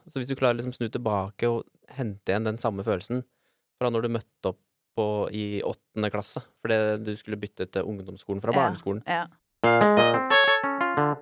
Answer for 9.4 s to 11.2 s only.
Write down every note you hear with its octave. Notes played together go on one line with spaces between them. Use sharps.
A#2 F5
G#3
A#2 D#5
C4
A4 C#5
A4
C#4
F4
D3